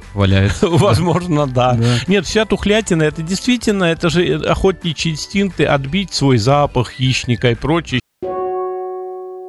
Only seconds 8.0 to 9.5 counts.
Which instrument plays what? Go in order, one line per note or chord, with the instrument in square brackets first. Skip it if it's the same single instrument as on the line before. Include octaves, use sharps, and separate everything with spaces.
[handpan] F#4 C#5